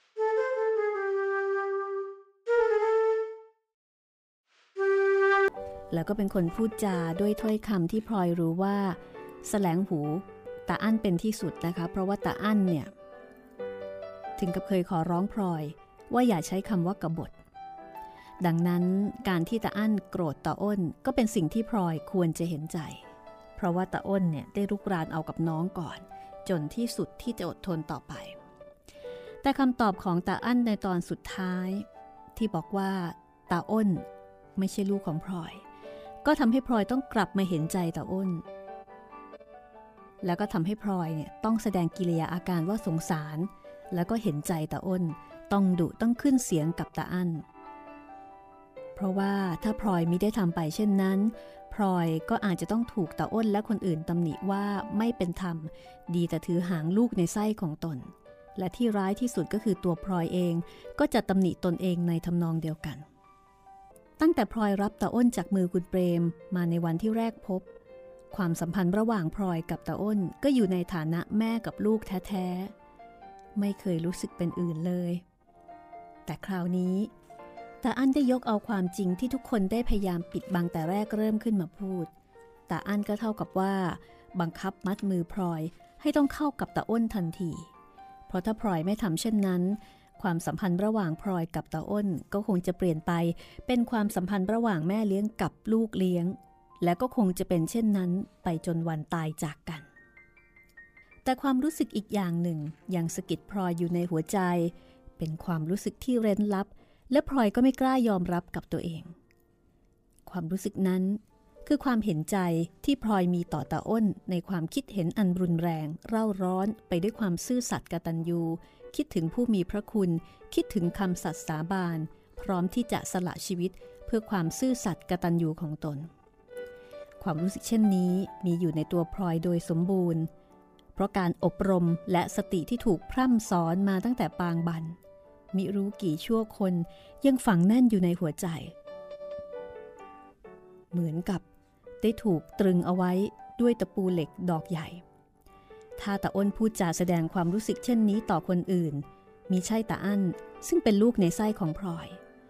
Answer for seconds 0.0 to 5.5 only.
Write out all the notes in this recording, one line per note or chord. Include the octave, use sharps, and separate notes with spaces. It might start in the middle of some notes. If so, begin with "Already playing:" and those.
A4
C5
A4
G#4
G4
A#4
A4
G#4
A4
G4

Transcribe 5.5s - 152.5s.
แล้วก็เป็นคนพูดจาด้วยถ้อยคำที่พลอยรู้ว่าแสลงหูตาอั้นเป็นที่สุดนะคะ เพราะว่าตาอั้นเนี่ยถึงกับเคยขอร้องพลอยว่าอย่าใช้คำว่ากบฏดังนั้นการที่ตาอั้นโกรธตาอ้นก็เป็นสิ่งที่พลอยควรจะเห็นใจเพราะว่าตาอ้นเนี่ยได้รุกรานเอากับน้องก่อนจนที่สุดที่จะอดทนต่อไปแต่คำตอบของตาอั้นในตอนสุดท้ายที่บอกว่าตาอ้นไม่ใช่ลูกของพลอยก็ทำให้พลอยต้องกลับมาเห็นใจตาอ้นแล้วก็ทำให้พลอยเนี่ยต้องแสดงกิริยาอาการว่าสงสารแล้วก็เห็นใจตาอ้นต้องดุต้องขึ้นเสียงกับตาอั้นเพราะว่าถ้าพลอยมิได้ทำไปเช่นนั้นพลอยก็อาจจะต้องถูกตาอ้นและคนอื่นตำหนิว่าไม่เป็นธรรมดีแต่ถือหางลูกในไส้ของตนและที่ร้ายที่สุดก็คือตัวพลอยเองก็จะตำหนิตนเองในทำนองเดียวกันตั้งแต่พลอยรับตาอ้นจากมือคุณเปรมมาในวันที่แรกพบความสัมพันธ์ระหว่างพลอยกับตาอ้นก็อยู่ในฐานะแม่กับลูกแท้ๆ ไม่เคยรู้สึกเป็นอื่นเลยแต่คราวนี้ตาอั้นได้ยกเอาความจริงที่ทุกคนได้พยายามปิดบังแต่แรกเริ่มขึ้นมาพูดตาอั้นก็เท่ากับว่าบังคับมัดมือพลอยให้ต้องเข้ากับตาอ้นทันทีราะถ้าพลอยไม่ทำเช่นนั้นความสัมพันธ์ระหว่างพลอยกับตาอ้นก็คงจะเปลี่ยนไปเป็นความสัมพันธ์ระหว่างแม่เลี้ยงกับลูกเลี้ยงและก็คงจะเป็นเช่นนั้นไปจนวันตายจากกันแต่ความรู้สึกอีกอย่างหนึ่งยังสะกิดพลอยอยู่ในหัวใจเป็นความรู้สึกที่เร้นลับและพลอยก็ไม่กล้ายอมรับกับตัวเองความรู้สึกนั้นคือความเห็นใจที่พลอยมีต่อตาอ้นในความคิดเห็นอันรุนแรง เร่าร้อนไปด้วยความซื่อสัตย์กตัญญูคิดถึงผู้มีพระคุณคิดถึงคำสัตย์สาบานพร้อมที่จะสละชีวิตเพื่อความซื่อสัตย์กตัญญูของตนความรู้สึกเช่นนี้มีอยู่ในตัวพลอยโดยสมบูรณ์เพราะการอบรมและสติที่ถูกพร่ำสอนมาตั้งแต่ปางบันมิรู้กี่ชั่วคนยังฝังแน่นอยู่ในหัวใจเหมือนกับได้ถูกตรึงเอาไว้ด้วยตะปูเหล็กดอกใหญ่ถ้าตาอ้นพูดจาแสดงความรู้สึกเช่นนี้ต่อคนอื่นมีใช่ตาอั้นซึ่งเป็นลูกในไส้ของพลอย